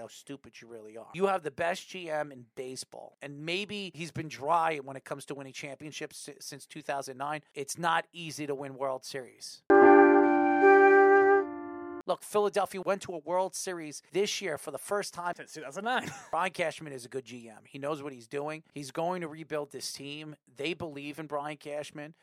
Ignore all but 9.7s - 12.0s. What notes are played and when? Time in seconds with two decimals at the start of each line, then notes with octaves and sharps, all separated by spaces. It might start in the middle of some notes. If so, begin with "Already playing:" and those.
Already playing: D4 F4 G4
9.82 D4 F4 G5
10.21 G5
10.59 G4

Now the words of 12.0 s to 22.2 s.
Look, Philadelphia went to a World Series this year for the first time Since 2009. Brian Cashman is a good GM. He knows what he's doing. He's going to rebuild this team. They believe in Brian Cashman.